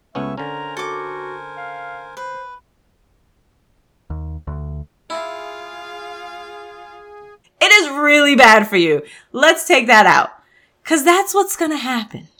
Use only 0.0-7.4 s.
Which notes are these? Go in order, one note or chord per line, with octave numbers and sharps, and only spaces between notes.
C#2 A3 B3 C#4 C#5 E5 C#6
D3 C#4 A#4 C5 G#5 A#5
F#4 A4 D6
F5
B4 C5
D#2
D2
E4 F4 G#4 F5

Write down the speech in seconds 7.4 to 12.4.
It is really bad for you. Let's take that out. Cause that's what's to happen.